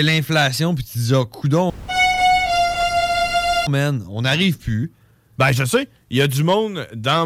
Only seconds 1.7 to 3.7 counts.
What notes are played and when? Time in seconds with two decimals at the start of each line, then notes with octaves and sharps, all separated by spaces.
1.90 F#5
2.18 F#5
2.47 F5
2.74 F5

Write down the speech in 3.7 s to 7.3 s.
man, on n'arrive plus. Ben, je sais. Il y a du monde dans